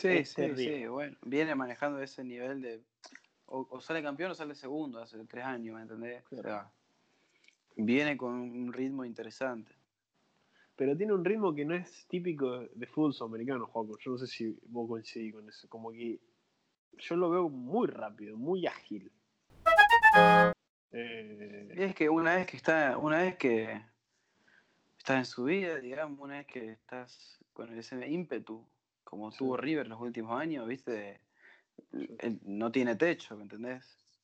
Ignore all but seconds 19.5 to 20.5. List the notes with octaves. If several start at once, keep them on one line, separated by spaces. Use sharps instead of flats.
E5
G#5
A#5
A5
G#2 F3 G#3 G#5